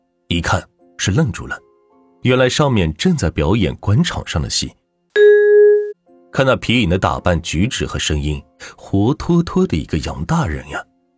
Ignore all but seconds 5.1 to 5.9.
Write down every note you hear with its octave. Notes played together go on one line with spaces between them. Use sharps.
G#4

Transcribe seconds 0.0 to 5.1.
一看是愣住了，原来上面正在表演官场上的戏，